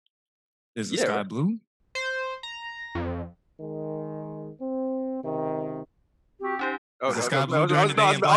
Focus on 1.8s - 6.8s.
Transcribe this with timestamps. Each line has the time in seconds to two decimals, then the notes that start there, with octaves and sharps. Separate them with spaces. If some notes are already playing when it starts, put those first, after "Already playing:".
1.95 C5
2.43 A#5
2.95 F2
3.61 D#3 G#3
4.61 C4
5.23 C#2 C3 D#3
6.41 C4 F#4 G4
6.59 C#4 D#4 G4 C5 G5